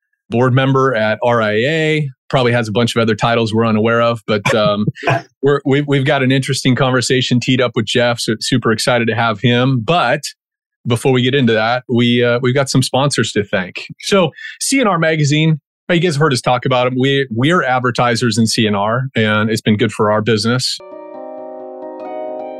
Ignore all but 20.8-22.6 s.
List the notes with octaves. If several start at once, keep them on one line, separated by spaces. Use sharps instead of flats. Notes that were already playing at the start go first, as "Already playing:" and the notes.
Already playing: F#3 D5
D#4
C4
F#3
F#3
D#4
D#5
D3 F#5
C4
G5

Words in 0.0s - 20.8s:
board member at RIA. Probably has a bunch of other titles we're unaware of, but um, we're, we've, we've got an interesting conversation teed up with Jeff. So, super excited to have him. But before we get into that, we uh, we've got some sponsors to thank. So, C&R Magazine. You guys have heard us talk about them. We we're advertisers in C&R, and it's been good for our business.